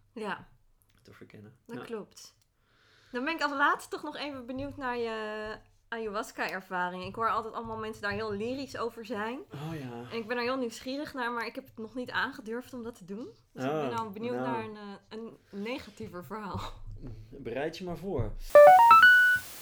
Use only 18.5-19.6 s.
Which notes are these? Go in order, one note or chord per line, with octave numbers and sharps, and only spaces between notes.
D5
F#5
A#5
E6
F#6